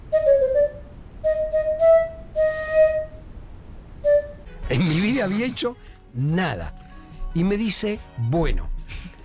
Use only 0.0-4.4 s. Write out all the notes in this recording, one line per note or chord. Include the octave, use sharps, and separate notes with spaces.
D#5
C#5
C5
D5
D#5
D#5
E5
D#5
D5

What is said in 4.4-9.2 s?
En mi vida había hecho nada. Y me dice, bueno,